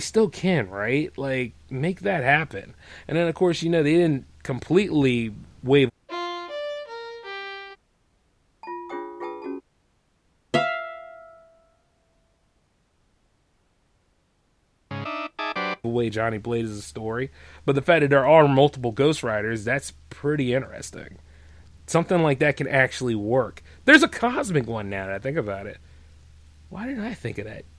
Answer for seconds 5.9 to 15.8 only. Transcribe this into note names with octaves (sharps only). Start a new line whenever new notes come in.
F4
D5
A#4
G4
F4 A5
D4 F4 G#4 C#5 G5 D#6
F4 G#4 B4 G5 A5 D#6
C#4 F#4 G#4 A5
E5 F5
G#2 C#3
D4 D#4 E5
D#4 G#4 E5 A5 D6
F#3 D4 G4 B4 C5 D5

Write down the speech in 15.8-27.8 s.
away Johnny Blaze as a story, but the fact that there are multiple Ghost Riders, that's pretty interesting. Something like that can actually work. There's a cosmic one now that I think about it. Why didn't I think of that?